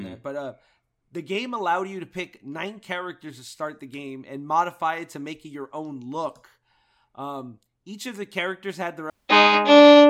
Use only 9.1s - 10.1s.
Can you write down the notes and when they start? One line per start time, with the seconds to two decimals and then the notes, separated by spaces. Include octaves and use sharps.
9.30 G#3 D#4
9.66 D4